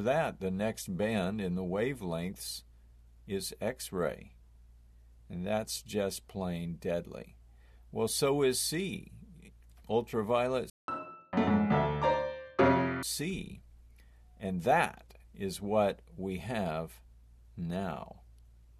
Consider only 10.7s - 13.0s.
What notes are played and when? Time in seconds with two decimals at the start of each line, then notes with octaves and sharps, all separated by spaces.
10.88 E6
11.33 F#2 A3
11.47 G#2
11.70 D2 A4 E5
12.02 C5 D5 A#5 D6
12.59 F2 C3 G3 C#5 F5 D#6